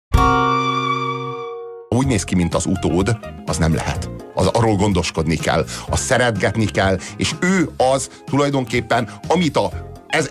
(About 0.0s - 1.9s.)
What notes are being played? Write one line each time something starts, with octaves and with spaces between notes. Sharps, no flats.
C3 F#4 A#4 D6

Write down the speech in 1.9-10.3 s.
úgy néz ki, mint az utód, az nem lehet. Az arról gondoskodni kell, azt szeretgetni kell, és ő az tulajdonképpen, amit a ez,